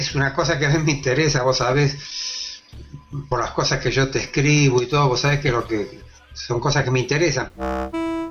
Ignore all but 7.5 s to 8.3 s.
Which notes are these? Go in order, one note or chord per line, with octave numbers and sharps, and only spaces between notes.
C2
E4